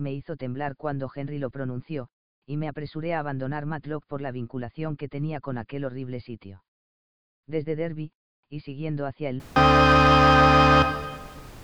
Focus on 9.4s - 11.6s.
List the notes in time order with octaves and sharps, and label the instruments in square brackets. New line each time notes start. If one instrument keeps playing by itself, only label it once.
[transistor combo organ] D2 C4 G5 D#6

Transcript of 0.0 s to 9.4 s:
me hizo temblar cuando Henry lo pronunció, y me apresuré a abandonar Matlock por la vinculación que tenía con aquel horrible sitio. Desde Derby, y siguiendo hacia el